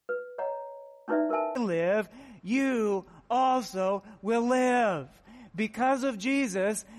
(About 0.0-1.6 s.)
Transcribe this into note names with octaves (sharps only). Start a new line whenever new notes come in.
B4
C#5 D#5 F#5 A#5
C#4 D#4 E4 B4 D5 E5
E4 A#4 B4 E5 G#5 A5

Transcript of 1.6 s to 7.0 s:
live, you also will live. Because of Jesus,